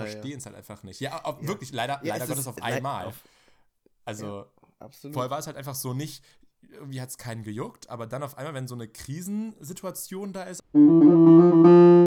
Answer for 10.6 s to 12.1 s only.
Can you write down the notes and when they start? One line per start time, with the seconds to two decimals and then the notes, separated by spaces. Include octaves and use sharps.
10.75 D3
10.88 E3
11.00 D3
11.06 F3
11.13 E3
11.26 E3
11.38 F3
11.51 E3
11.64 F3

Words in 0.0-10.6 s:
verstehen es halt einfach nicht. Ja, auf, wirklich, leider, Ja, leider es Gottes auf einmal. auf- also, Absolut. Vorher war es halt einfach so nicht, irgendwie hat es keinen gejuckt, aber dann auf einmal, wenn so eine Krisensituation da ist,